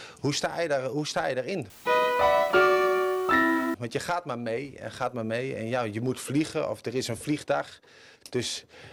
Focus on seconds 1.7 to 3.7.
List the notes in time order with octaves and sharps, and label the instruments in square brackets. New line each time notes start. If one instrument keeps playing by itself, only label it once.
[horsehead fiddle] B4 D#5
[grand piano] D5 F#5 B5 [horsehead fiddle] E5
[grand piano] F#4 D6 F6 [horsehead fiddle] D5
[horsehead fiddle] C4 E4 [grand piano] E6 A6 A#6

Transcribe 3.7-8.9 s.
Want je gaat maar mee en gaat maar mee. En ja, je moet vliegen of er is een vliegdag. Dus,